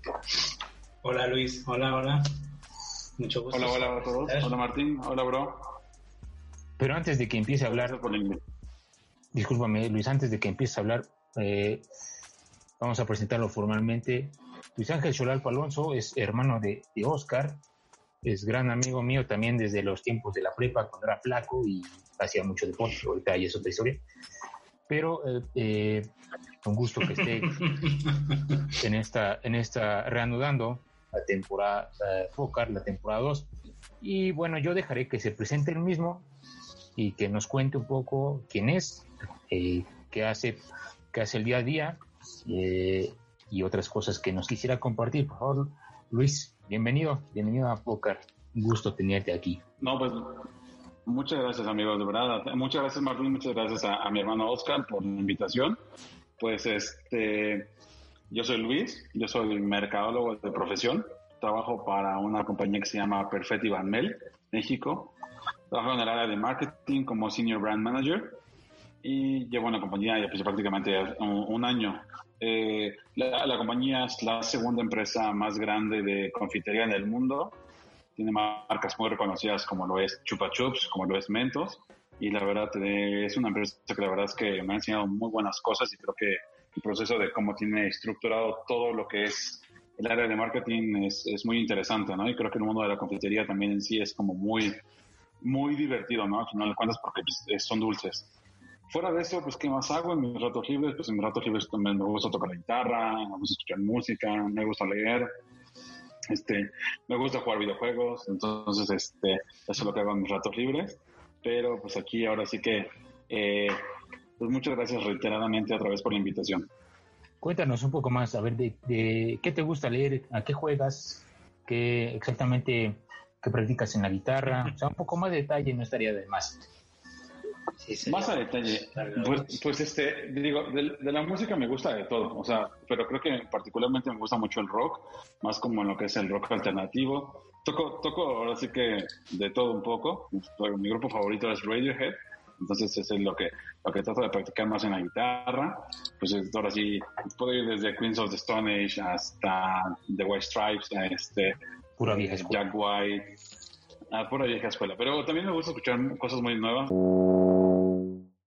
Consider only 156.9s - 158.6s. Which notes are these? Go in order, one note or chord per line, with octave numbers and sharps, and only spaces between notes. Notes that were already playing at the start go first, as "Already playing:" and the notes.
Already playing: F#2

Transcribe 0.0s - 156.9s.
hola Luis, hola, hola, mucho gusto. Hola, hola a todos, hola Martín, hola bro. Pero antes de que empiece a hablar, discúlpame Luis, antes de que empiece a hablar, eh, vamos a presentarlo formalmente. Luis Ángel Cholalpa Alonso es hermano de, Oscar, es gran amigo mío también desde los tiempos de la prepa cuando era flaco y hacía mucho deporte, ahorita ya es otra historia. Pero eh, eh, un gusto que esté en esta, en esta reanudando la temporada uh, la temporada 2. Y bueno, yo dejaré que se presente el mismo y que nos cuente un poco quién es, eh, qué hace que hace el día a día eh, y otras cosas que nos quisiera compartir. Por favor, Luis, bienvenido, bienvenido a Poker. Un gusto tenerte aquí. No, pues muchas gracias, amigos, de verdad. Muchas gracias, Martín, muchas gracias a, mi hermano Oscar por la invitación. Pues este, yo soy Luis, yo soy mercadólogo de profesión. Trabajo para una compañía que se llama Perfetti Van Mel, México. Trabajo en el área de marketing como Senior Brand Manager y llevo en la compañía ya pues, prácticamente un, año. Eh, la, compañía es la segunda empresa más grande de confitería en el mundo. Tiene marcas muy reconocidas como lo es Chupa Chups, como lo es Mentos. Y la verdad es una empresa que la verdad es que me ha enseñado muy buenas cosas y creo que el proceso de cómo tiene estructurado todo lo que es el área de marketing es, es muy interesante, ¿no? Y creo que el mundo de la confitería también en sí es como muy, muy divertido, ¿no? Al final de cuentas porque pues, son dulces. Fuera de eso, pues, ¿qué más hago en mis ratos libres? Pues en mis ratos libres también me gusta tocar la guitarra, me gusta escuchar música, me gusta leer, este, me gusta jugar videojuegos, entonces, este, eso es lo que hago en mis ratos libres. Pero, pues aquí ahora sí que, eh, pues muchas gracias reiteradamente otra vez por la invitación. Cuéntanos un poco más, a ver, de, de qué te gusta leer, a qué juegas, qué exactamente, qué practicas en la guitarra, o sea, un poco más de detalle no estaría de más. Más a detalle, pues, pues, este, digo, de, la música me gusta de todo, o sea, pero creo que particularmente me gusta mucho el rock, más como en lo que es el rock alternativo. Toco, toco ahora sí que de todo un poco. Mi grupo favorito es Radiohead, entonces eso es lo que, lo que trato de practicar más en la guitarra. Pues ahora sí, puedo ir desde Queens of the Stone Age hasta The White Stripes, este, Pura vieja Jack White, Ah, pura vieja escuela. Pero también me gusta escuchar cosas muy nuevas.